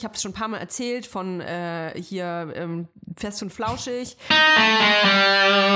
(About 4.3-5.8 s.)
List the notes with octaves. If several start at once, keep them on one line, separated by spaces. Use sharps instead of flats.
D#4
A3
G#3
G3